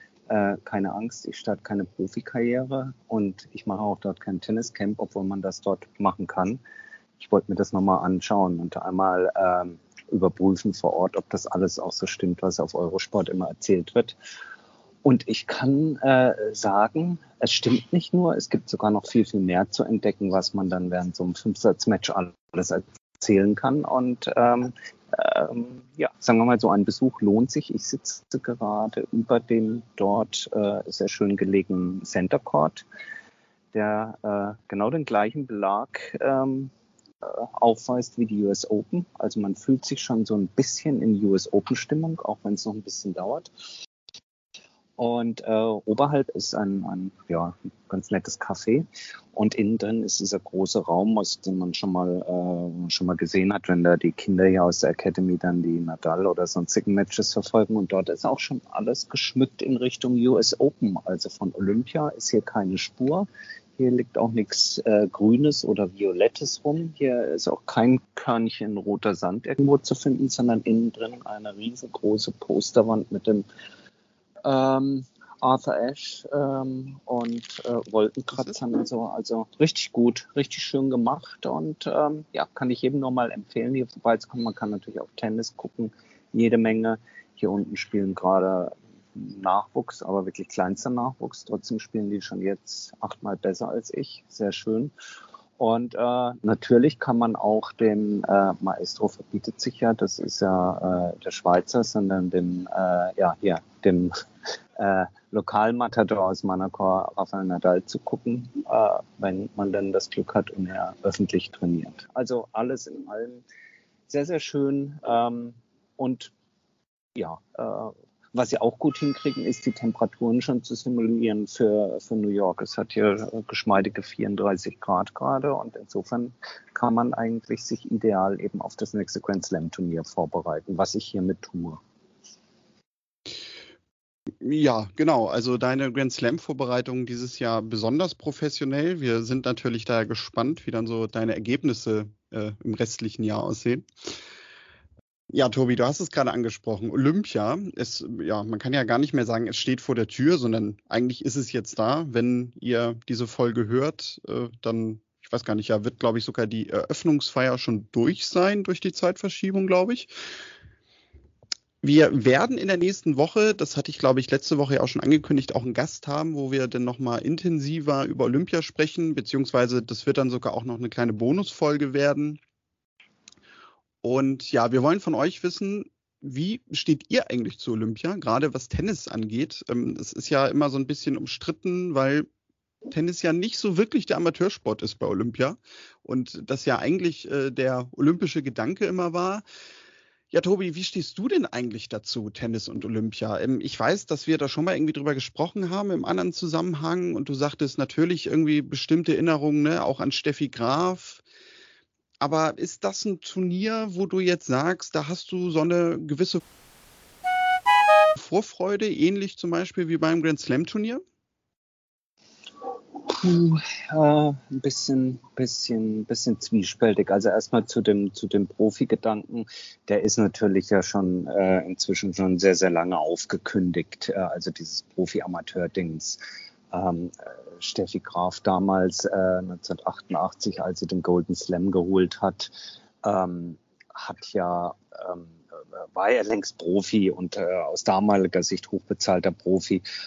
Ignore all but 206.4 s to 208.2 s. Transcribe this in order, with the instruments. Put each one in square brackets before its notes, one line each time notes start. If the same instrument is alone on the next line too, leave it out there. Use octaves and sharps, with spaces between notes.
[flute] F#5
[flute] G#5 [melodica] B5
[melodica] D#5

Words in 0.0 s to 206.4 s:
Äh, keine Angst, ich starte keine Profikarriere und ich mache auch dort kein Tenniscamp, obwohl man das dort machen kann. Ich wollte mir das nochmal anschauen und einmal ähm, überprüfen vor Ort, ob das alles auch so stimmt, was auf Eurosport immer erzählt wird. Und ich kann äh, sagen, es stimmt nicht nur, es gibt sogar noch viel, viel mehr zu entdecken, was man dann während so einem Fünfsatz-Match alles erzählen kann. Und ähm, ähm, ja, sagen wir mal so, ein Besuch lohnt sich. Ich sitze gerade über dem dort äh, sehr schön gelegenen Center Court, der äh, genau den gleichen Belag ähm, äh, aufweist wie die US Open. Also man fühlt sich schon so ein bisschen in US Open Stimmung, auch wenn es noch ein bisschen dauert. Und äh, oberhalb ist ein, ein ja, ganz nettes Café. Und innen drin ist dieser große Raum, aus dem man schon mal, äh, schon mal gesehen hat, wenn da die Kinder hier aus der Academy dann die Nadal oder sonstigen Matches verfolgen. Und dort ist auch schon alles geschmückt in Richtung US Open. Also von Olympia ist hier keine Spur. Hier liegt auch nichts äh, Grünes oder Violettes rum. Hier ist auch kein Körnchen roter Sand irgendwo zu finden, sondern innen drin eine riesengroße Posterwand mit dem ähm, Arthur Ashe ähm, und äh, Wolkenkratzern und so. Also richtig gut, richtig schön gemacht und ähm, ja, kann ich jedem nur mal empfehlen, hier vorbeizukommen. Man kann natürlich auch Tennis gucken, jede Menge. Hier unten spielen gerade Nachwuchs, aber wirklich kleinster Nachwuchs. Trotzdem spielen die schon jetzt achtmal besser als ich. Sehr schön. Und äh, natürlich kann man auch dem äh, Maestro verbietet sich ja, das ist ja äh, der Schweizer, sondern dem, äh, ja, hier, dem äh, Lokalmatador aus Manacor, Rafael Nadal, zu gucken, äh, wenn man dann das Glück hat und er öffentlich trainiert. Also alles in allem sehr, sehr schön ähm, und ja, äh, was sie auch gut hinkriegen, ist die Temperaturen schon zu simulieren für, für New York. Es hat hier geschmeidige 34 Grad gerade und insofern kann man eigentlich sich ideal eben auf das nächste Grand Slam Turnier vorbereiten, was ich hiermit tue. Ja, genau. Also deine Grand Slam Vorbereitung dieses Jahr besonders professionell. Wir sind natürlich da gespannt, wie dann so deine Ergebnisse äh, im restlichen Jahr aussehen. Ja, Tobi, du hast es gerade angesprochen. Olympia ist, ja, man kann ja gar nicht mehr sagen, es steht vor der Tür, sondern eigentlich ist es jetzt da. Wenn ihr diese Folge hört, äh, dann, ich weiß gar nicht, ja, wird, glaube ich, sogar die Eröffnungsfeier schon durch sein, durch die Zeitverschiebung, glaube ich. Wir werden in der nächsten Woche, das hatte ich glaube ich letzte Woche ja auch schon angekündigt, auch einen Gast haben, wo wir dann nochmal intensiver über Olympia sprechen, beziehungsweise das wird dann sogar auch noch eine kleine Bonusfolge werden. Und ja, wir wollen von euch wissen, wie steht ihr eigentlich zu Olympia, gerade was Tennis angeht? Ähm, es ist ja immer so ein bisschen umstritten, weil Tennis ja nicht so wirklich der Amateursport ist bei Olympia und das ja eigentlich äh, der olympische Gedanke immer war. Ja, Tobi, wie stehst du denn eigentlich dazu, Tennis und Olympia? Ähm, ich weiß, dass wir da schon mal irgendwie drüber gesprochen haben im anderen Zusammenhang und du sagtest natürlich irgendwie bestimmte Erinnerungen, ne, auch an Steffi Graf, aber ist das ein Turnier, wo du jetzt sagst, da hast du so eine gewisse